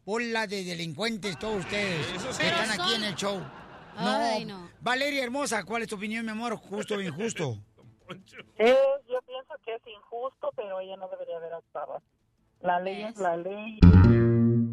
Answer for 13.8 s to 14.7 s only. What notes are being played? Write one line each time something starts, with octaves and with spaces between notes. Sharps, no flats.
F2
F#2
A#2